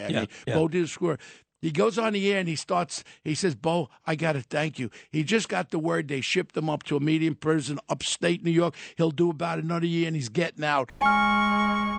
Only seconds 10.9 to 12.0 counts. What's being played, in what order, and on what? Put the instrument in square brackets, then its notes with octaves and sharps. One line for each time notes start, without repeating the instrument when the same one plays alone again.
[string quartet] G#3 C#6 [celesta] G#5 F6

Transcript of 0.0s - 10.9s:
I Yeah, mean, yeah. Bo Dietl's score. He goes on the air and he starts. He says, "Bo, I got to thank you. He just got the word they shipped him up to a medium prison upstate New York. He'll do about another year and he's getting out.